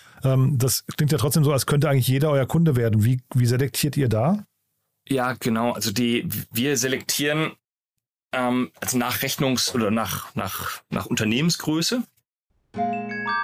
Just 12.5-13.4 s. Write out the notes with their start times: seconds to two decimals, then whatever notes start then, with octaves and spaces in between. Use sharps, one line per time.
12.74 A#2 G#3 F5
12.93 E7
13.09 G#6 C#7
13.26 A#5 D6 G6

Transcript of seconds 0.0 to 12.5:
ähm, das klingt ja trotzdem so, als könnte eigentlich jeder euer Kunde werden. Wie, wie selektiert ihr da? Ja, genau. Also die, wir selektieren ähm, also nach Rechnungs- oder nach, nach, nach Unternehmensgröße.